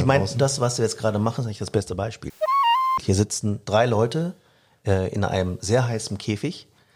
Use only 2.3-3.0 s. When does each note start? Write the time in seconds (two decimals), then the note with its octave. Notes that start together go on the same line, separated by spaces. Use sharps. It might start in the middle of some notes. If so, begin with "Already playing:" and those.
2.41 D#5
2.47 C6
2.52 C#6
2.63 A#5
2.75 C6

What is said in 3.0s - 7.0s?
Hier sitzen drei Leute äh, in einem sehr heißen Käfig.